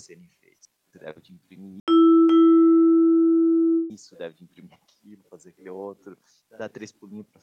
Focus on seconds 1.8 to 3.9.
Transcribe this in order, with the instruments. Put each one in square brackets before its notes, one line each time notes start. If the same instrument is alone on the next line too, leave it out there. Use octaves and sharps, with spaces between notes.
[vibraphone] E4
E4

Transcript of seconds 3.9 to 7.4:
isso, deve de imprimir aquilo, fazer aquele outro, dar três pulinhos para